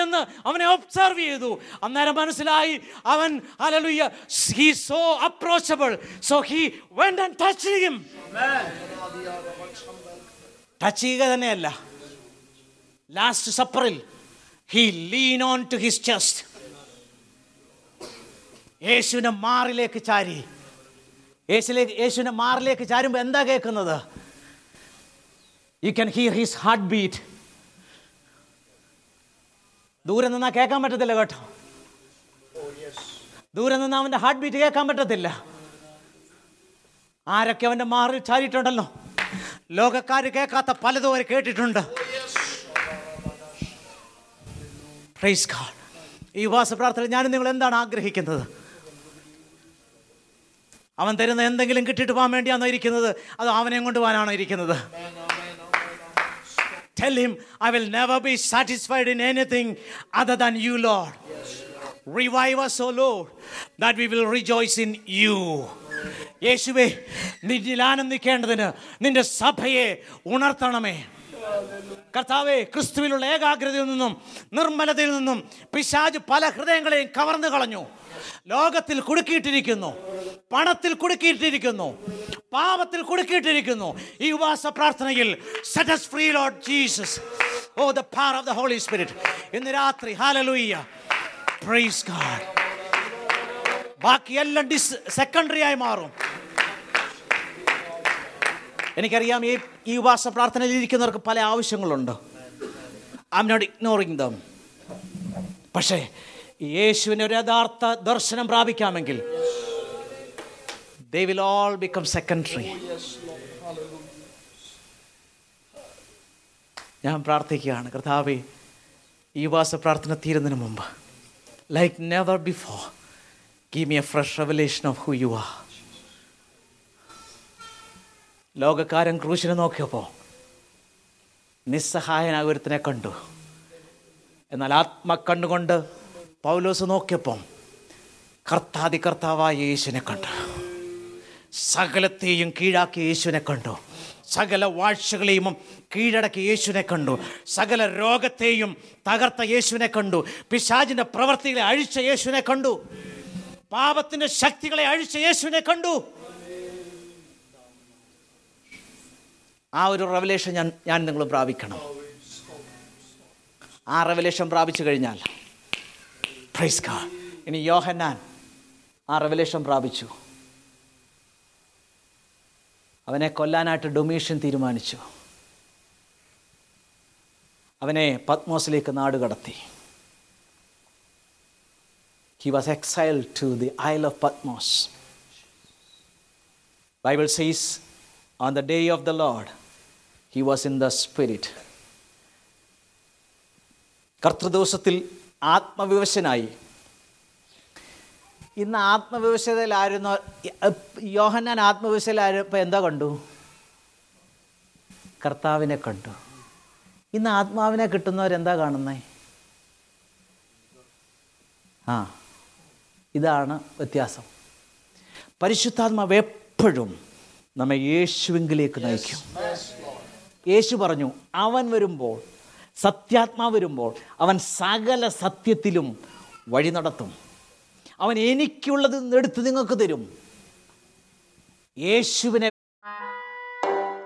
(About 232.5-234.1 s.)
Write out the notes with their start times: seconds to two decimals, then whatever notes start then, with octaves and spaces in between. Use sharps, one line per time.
232.85 G#3
233.00 B4
233.63 G3